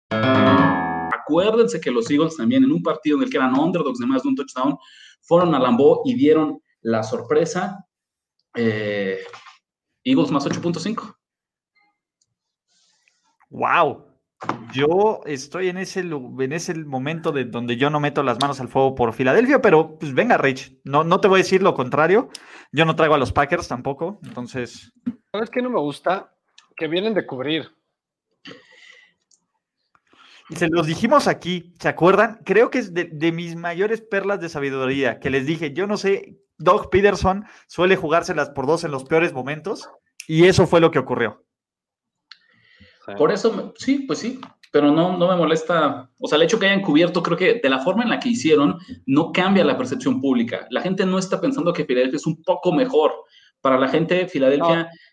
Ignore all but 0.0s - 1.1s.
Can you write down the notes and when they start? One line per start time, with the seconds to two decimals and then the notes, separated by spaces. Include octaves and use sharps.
0.11 A2
0.23 C3
0.35 G#2
0.46 F#2
0.58 E2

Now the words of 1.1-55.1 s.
Acuérdense que los Eagles también en un partido en el que eran underdogs de más de un touchdown, fueron a Lambeau y dieron la sorpresa. Eh, Eagles más 8.5. Wow. Yo estoy en ese, en ese momento de donde yo no meto las manos al fuego por Filadelfia, pero pues venga, Rich, no, no te voy a decir lo contrario. Yo no traigo a los Packers tampoco, entonces. ¿Sabes qué no me gusta? que vienen de cubrir. Se los dijimos aquí, ¿se acuerdan? Creo que es de, mis mayores perlas de sabiduría, que les dije, yo no sé, Doug Peterson suele jugárselas por dos en los peores momentos, y eso fue lo que ocurrió. Por eso, sí, pues sí, pero no, no me molesta, o sea, el hecho que hayan cubierto, creo que de la forma en la que hicieron, no cambia la percepción pública. La gente no está pensando que Filadelfia es un poco mejor. Para la gente, Filadelfia